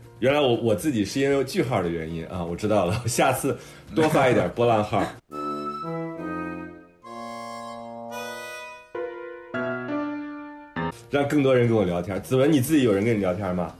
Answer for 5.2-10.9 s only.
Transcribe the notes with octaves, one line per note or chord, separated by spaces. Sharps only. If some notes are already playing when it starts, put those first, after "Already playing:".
D2 E6
E3 E4
F2 D#4
A#2 C#5 C6
B4 D#5
F4 A#4 B4
B2 E5 F6 G#6
D4 D5
E2 C4 C5 A6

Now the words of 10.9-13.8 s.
让更多人跟我聊天。子文，你自己有人跟你聊天吗？